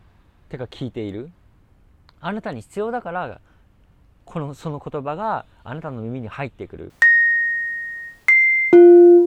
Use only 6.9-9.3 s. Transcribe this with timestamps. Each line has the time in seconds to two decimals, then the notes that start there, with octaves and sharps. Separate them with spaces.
7.02 A#6
8.28 C7
8.73 F4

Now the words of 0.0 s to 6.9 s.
てか聞いている。あなたに必要だからこのその言葉があなたの耳に入ってくる。